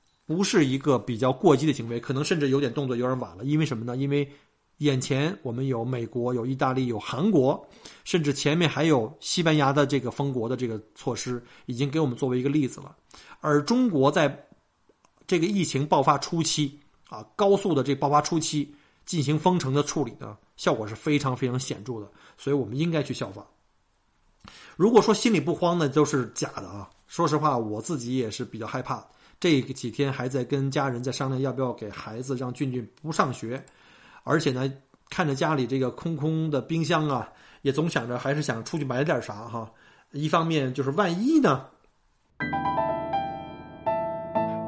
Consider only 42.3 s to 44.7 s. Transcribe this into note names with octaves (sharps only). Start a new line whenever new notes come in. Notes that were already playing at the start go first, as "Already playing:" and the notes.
E2 D3 A3 G6 B6
G5 B5
G5 B5
E5 A5
E5
G5
E5 A5
A2 E3 A3 E4 E5 A5